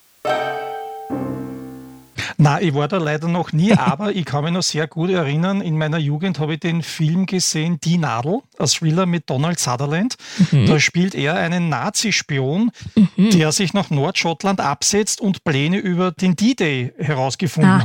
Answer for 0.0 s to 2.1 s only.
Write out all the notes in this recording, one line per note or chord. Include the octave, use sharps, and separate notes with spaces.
A4 D#5 E5 F#5 G5
C2 C4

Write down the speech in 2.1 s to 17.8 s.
Na, ich war da leider noch nie, aber ich kann mich noch sehr gut erinnern. In meiner Jugend habe ich den Film gesehen, Die Nadel, als Thriller mit Donald Sutherland. Mhm. Da spielt er einen Nazispion, mhm. der sich nach Nordschottland absetzt und Pläne über den D-Day herausgefunden ah.